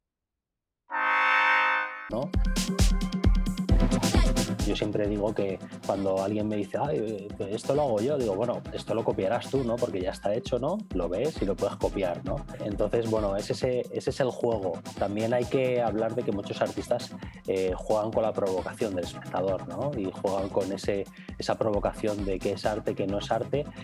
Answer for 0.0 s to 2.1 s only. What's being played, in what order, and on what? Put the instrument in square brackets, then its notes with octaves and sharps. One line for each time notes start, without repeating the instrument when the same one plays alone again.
[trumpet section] C4 D#4 C#5 F#5 A5 A#5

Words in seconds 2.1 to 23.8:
¿no? Yo siempre digo que cuando alguien me dice, Ay, esto lo hago yo, digo, bueno, esto lo copiarás tú, ¿no? Porque ya está hecho, ¿no? Lo ves y lo puedes copiar, ¿no? Entonces, bueno, ese, ese, es el juego. También hay que hablar de que muchos artistas eh, juegan con la provocación del espectador, ¿no? Y juegan con ese, esa provocación de qué es arte, qué no es arte.